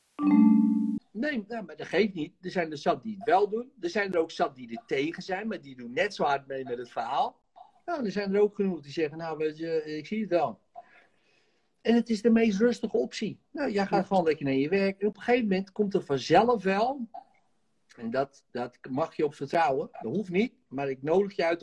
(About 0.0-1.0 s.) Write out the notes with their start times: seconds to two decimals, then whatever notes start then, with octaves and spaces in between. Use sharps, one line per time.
0.19 D4
0.23 G3
0.27 C#4
0.31 A3